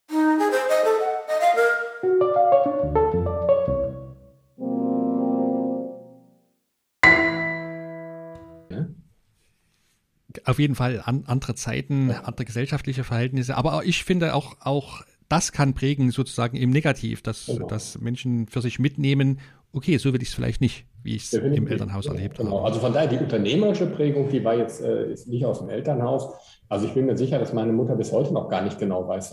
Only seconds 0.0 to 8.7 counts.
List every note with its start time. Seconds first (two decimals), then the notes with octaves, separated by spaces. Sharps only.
0.10 D#4
0.39 G#4
0.51 C5
0.69 D#5
0.84 A4
1.00 F#5
1.27 D#5
1.41 F5
1.56 A#4
2.03 F#4
2.21 D5
2.36 F5
2.52 C#5
2.66 D4
2.83 D2
2.95 A4
3.14 F2
3.26 D5
3.49 C#5
3.68 C2
4.60 B2 F3 G3 A#3 C4
7.03 E3 E4 B6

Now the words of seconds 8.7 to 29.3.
Ne? auf jeden Fall an, andere Zeiten, andere gesellschaftliche Verhältnisse. Aber ich finde auch, auch das kann prägen, sozusagen im Negativ, dass, genau. dass Menschen für sich mitnehmen, okay, so will ich es vielleicht nicht, wie ich es im Elternhaus genau. erlebt genau. habe. Also von daher, die unternehmerische Prägung, die war jetzt äh, nicht aus dem Elternhaus. Also ich bin mir sicher, dass meine Mutter bis heute noch gar nicht genau weiß,